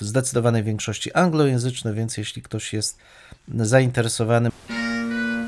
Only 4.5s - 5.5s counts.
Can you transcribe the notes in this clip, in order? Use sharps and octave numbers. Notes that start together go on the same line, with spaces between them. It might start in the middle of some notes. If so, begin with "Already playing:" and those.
A#2 A#4
B4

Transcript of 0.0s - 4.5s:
zdecydowanej większości anglojęzyczne, więc jeśli ktoś jest zainteresowany,